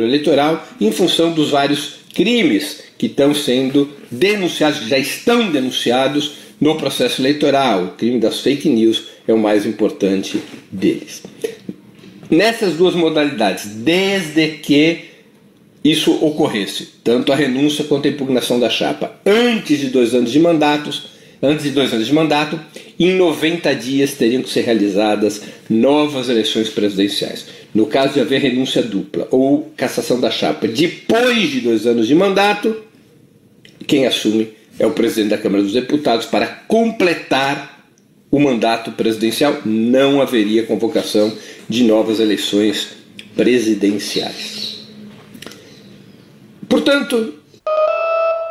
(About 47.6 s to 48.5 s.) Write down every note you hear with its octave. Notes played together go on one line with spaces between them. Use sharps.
D#5
D#5
E5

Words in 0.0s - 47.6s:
Eleitoral em função dos vários crimes que estão sendo denunciados, que já estão denunciados no processo eleitoral. O crime das fake news é o mais importante deles. Nessas duas modalidades, desde que isso ocorresse, tanto a renúncia quanto a impugnação da chapa, antes de dois anos de mandatos, antes de dois anos de mandato, em 90 dias teriam que ser realizadas novas eleições presidenciais. No caso de haver renúncia dupla ou cassação da chapa depois de dois anos de mandato, quem assume é o presidente da Câmara dos Deputados para completar o mandato presidencial. Não haveria convocação de novas eleições presidenciais. Portanto,